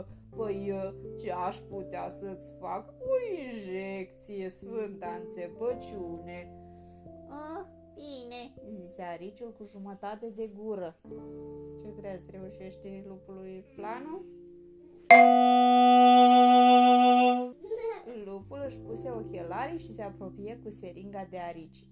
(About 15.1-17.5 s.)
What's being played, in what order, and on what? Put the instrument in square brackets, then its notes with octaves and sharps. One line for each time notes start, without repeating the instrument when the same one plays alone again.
[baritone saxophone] B3 [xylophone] F5